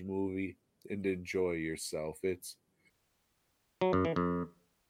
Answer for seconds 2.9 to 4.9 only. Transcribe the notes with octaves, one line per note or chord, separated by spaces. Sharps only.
F#3
F#2
E3
F2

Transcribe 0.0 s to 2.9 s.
movie, and enjoy yourself. It's